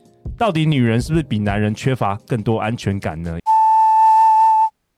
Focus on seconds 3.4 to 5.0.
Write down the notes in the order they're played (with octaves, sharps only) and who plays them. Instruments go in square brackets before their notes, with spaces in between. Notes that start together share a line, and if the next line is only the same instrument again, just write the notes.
[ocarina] A5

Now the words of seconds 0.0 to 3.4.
到底女人是不是比男人缺乏更多安全感呢？